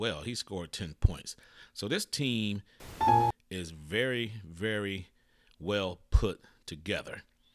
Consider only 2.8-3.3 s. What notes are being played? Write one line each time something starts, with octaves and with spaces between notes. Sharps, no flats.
A5
A#2 G#5